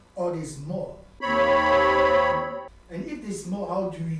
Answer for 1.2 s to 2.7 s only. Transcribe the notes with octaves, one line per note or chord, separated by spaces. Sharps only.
D#2 C4 C#5 B5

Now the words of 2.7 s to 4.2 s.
And if there's more, how do